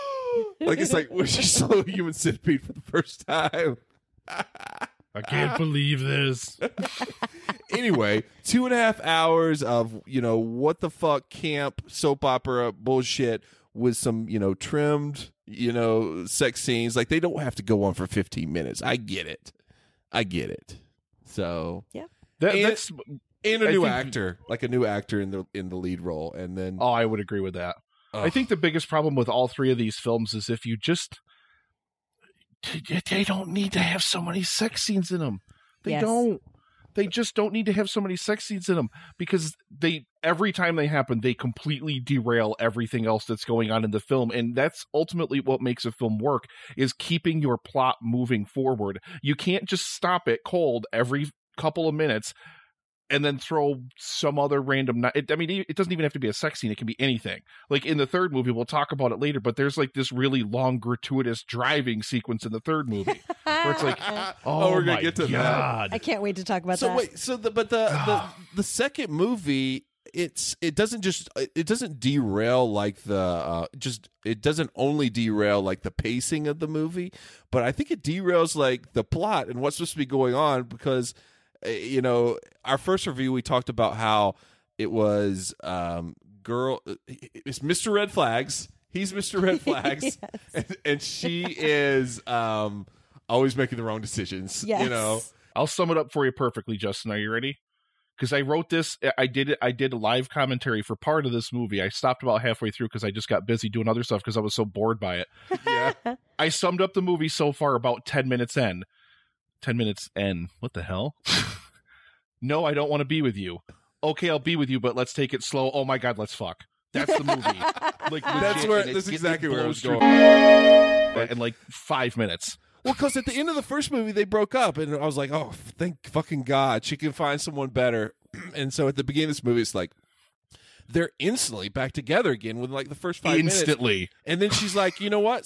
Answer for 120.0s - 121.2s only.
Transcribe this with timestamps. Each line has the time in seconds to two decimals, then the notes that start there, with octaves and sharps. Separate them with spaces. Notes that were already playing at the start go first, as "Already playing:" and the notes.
Already playing: A#3 C#4 G#4
120.11 D#5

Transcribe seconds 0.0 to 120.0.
like it's like when she saw a human centipede for the first time. I can't believe this. anyway, two and a half hours of you know what the fuck camp soap opera bullshit with some you know trimmed you know sex scenes. Like they don't have to go on for fifteen minutes. I get it. I get it. So "Yeah." That, And- that's and a I new think- actor, like a new actor in the in the lead role, and then oh, I would agree with that. I think the biggest problem with all three of these films is if you just they don't need to have so many sex scenes in them. They Yes. don't. They just don't need to have so many sex scenes in them because they every time they happen, they completely derail everything else that's going on in the film, and that's ultimately what makes a film work is keeping your plot moving forward. You can't just stop it cold every couple of minutes and then throw some other random. ni- It, I mean, it doesn't even have to be a sex scene; it can be anything. Like in the third movie, we'll talk about it later. But there's like this really long, gratuitous driving sequence in the third movie where it's like, oh, we're gonna my get to that. I can't wait to talk about so that. wait, so the but the, the the second movie, it's it doesn't just it doesn't derail like the uh, just it doesn't only derail like the pacing of the movie, but I think it derails like the plot and what's supposed to be going on because you know our first review we talked about how it was um girl it's Mr. Red Flags. He's Mr. Red Flags, and, and she is um always making the wrong decisions. Yes. You know. I'll sum it up for you perfectly, Justin. Are you ready? because I wrote this. I did it. I did a live commentary for part of this movie. I stopped about halfway through because I just got busy doing other stuff because I was so bored by it. Yeah. I summed up the movie so far about 10 minutes in. 10 minutes in. What the hell? no, I don't want to be with you. Okay, I'll be with you, but let's take it slow. Oh my God, let's fuck. That's the movie. Like That's where- and that's exactly where I was going.